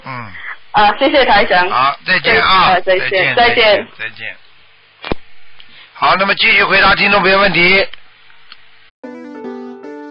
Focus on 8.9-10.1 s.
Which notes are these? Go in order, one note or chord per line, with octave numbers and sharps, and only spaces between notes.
B3 D4
E4
D4
A4
B3 G4
D4 A4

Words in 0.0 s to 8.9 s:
嗯。啊，谢谢台长。好，再见啊！再见，再见，再见。好，那么继续回答听众朋友问题。